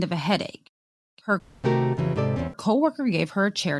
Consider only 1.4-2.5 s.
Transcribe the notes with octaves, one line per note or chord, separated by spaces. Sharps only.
C3 D#3 A3 F#4 G4 A#4
F2 C#3 E3 F#3
G#2 C3 G4 A4 D5
E2 G#2 C4 C#4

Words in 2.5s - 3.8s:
coworker gave her a chair